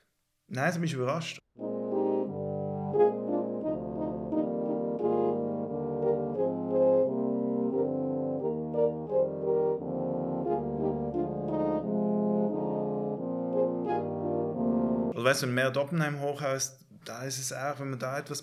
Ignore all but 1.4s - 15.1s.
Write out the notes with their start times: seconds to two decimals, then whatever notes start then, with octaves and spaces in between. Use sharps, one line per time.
1.57 A#2 G#3 C4 D#4
1.91 D#4 G4
2.26 G2 D3 G3
2.94 A#2 G#3 C4 F4 G#4
3.28 D4 F4
3.62 D2 C3 F3 D#4
3.96 D#4
4.31 F2 D#3 G3 A#3 D#4
4.65 D#4 G4
4.99 G#2 D#3 G3 A#3 F4 G#4
5.67 D#2 D3 G3 A#3
6.01 G4 A#4
6.35 G#2 F3 G#3 C4 G#4 C5
6.70 G#4 C5
7.04 C3 G3 A#3
7.72 G2 D3 F3 C4 G4 A#4
8.40 D#2 D#3 A#3 G4 A#4
8.74 A#4 D5
9.08 F2 D#3 G3 G#4 C5
9.42 G4 A#4
9.77 D#2 D3 F3 C4
10.45 D2 D3 G3 A#3 F4 G#4
10.79 D#4 G4
11.12 D2 D3 F3 G#3 D4 F4
11.47 D#4
11.81 C3 F3 G#3
12.49 F2 D3 F3 G#3 D#4
13.18 A#2 F3 C4
13.52 G#4 C5
13.86 G2 D#3 G3 A#3 F4 G#4
14.20 D4 F4
14.54 D2 C3 F3 A#3